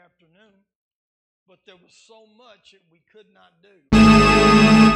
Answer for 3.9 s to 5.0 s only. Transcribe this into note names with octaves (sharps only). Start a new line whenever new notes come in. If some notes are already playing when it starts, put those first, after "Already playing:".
G#1 A3 G#4 D#6 E7